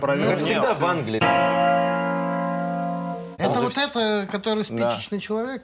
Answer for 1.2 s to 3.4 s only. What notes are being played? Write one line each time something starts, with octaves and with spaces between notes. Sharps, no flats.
F3 A#3 C#4 E4 F4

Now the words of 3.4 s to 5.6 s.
Это вот это, который спичечный человек?